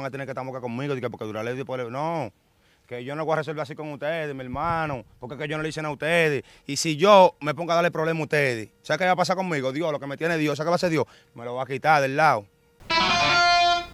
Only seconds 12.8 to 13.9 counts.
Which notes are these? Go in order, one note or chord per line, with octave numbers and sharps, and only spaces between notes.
E4
F#3
F4
D3
F4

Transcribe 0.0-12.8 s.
van a tener que estar moca conmigo, de que porque durarle después, no, que yo no lo voy a resolver así con ustedes, mi hermano, porque que yo no le dicen a ustedes, y si yo me pongo a darle problema a ustedes, ¿sabes qué va a pasar conmigo? Dios, lo que me tiene Dios, ¿sabes qué va a hacer Dios? Me lo va a quitar del lado,